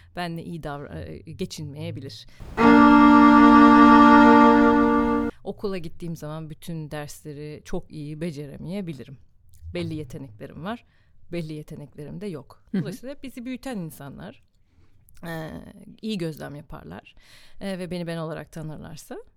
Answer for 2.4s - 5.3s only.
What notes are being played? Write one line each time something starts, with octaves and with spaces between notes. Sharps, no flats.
A#3 D4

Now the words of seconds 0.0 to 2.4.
Benle iyi davran e, geçinmeyebilir.